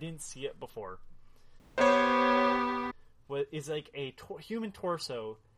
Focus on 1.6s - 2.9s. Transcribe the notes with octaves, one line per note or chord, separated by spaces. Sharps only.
B3 G4 C5 C#5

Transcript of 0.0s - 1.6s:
didn't see it before,